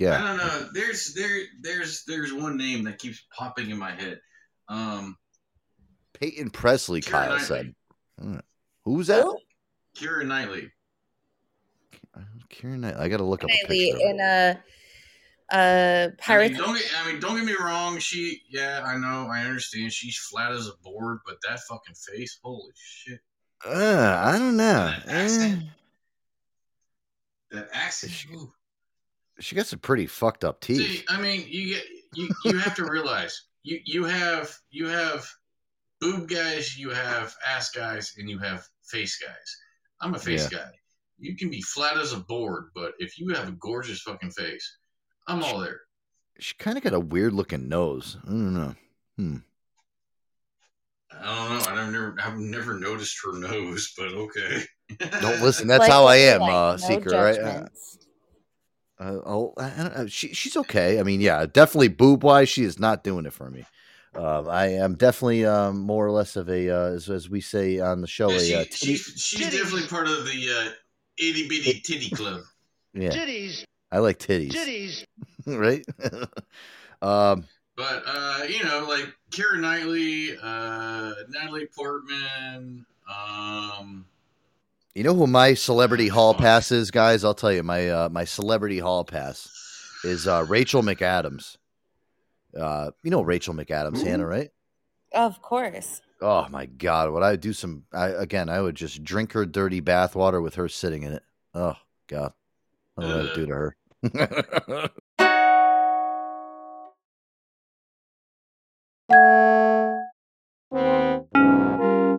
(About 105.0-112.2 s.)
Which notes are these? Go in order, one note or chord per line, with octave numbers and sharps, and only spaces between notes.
D#4 F#4 C#5 F#5
A3 F#5 G#6
D#2 B3 C4
B1 E2 G#2 C#4
G3 F4 A#4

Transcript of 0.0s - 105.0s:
I Yeah. don't know. There's there there's there's one name that keeps popping in my head. Um. Peyton Presley. Keira Kyle Knightley. said. All right. Who's that? Keira Knightley. Kieran Knight- I got to look up a Knightley picture. in a uh I mean, don't get, I mean, don't get me wrong. She, yeah, I know, I understand. She's flat as a board, but that fucking face, holy shit! Uh, I don't know. That accent, Eh, that accent. ooh. she got some pretty fucked up teeth. See, I mean, you get you you have to realize you you have you have boob guys, you have ass guys, and you have face guys. I'm a face Yeah. guy. You can be flat as a board, but if you have a gorgeous fucking face, I'm all there. She kind of got a weird looking nose. I don't know. Hmm. I don't know. I've never I've never noticed her nose, but okay. Don't listen. That's Like how I am, like, uh, no Seeker. Right? Uh, judgments. uh, oh, I don't know. She, she's okay. I mean, yeah, definitely boob wise, she is not doing it for me. Uh, I am definitely um, more or less of a, uh, as, as we say on the show, Yeah, a she, uh, she's, she's definitely part of the uh, itty bitty titty club. yeah. Titties. I like titties, Titties. right? um, But uh, you know, like Kara Knightley, uh, Natalie Portman, um, you know who my celebrity hall pass is, guys? I'll tell you, my uh, my celebrity hall pass is uh, Rachel McAdams. Uh, you know Rachel McAdams, Hannah, right? Of course. Oh my god, would I do some? I, again, I would just drink her dirty bathwater with her sitting in it. Oh god, what would I do to her?